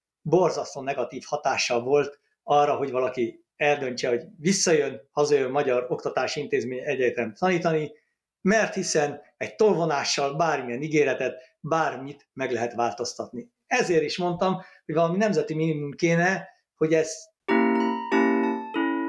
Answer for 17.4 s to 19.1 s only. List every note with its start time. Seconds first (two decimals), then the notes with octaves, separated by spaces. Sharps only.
17.48 A#3 C#4 E4 G4 A#5
17.75 A#5
17.80 B5
18.12 A#3 C#4 E4 G4 A5
18.43 A5
18.74 C#4 E4 A4